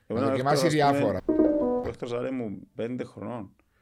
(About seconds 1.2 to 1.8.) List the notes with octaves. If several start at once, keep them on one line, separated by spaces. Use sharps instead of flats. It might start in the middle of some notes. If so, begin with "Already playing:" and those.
D#4
D#4
D4
B3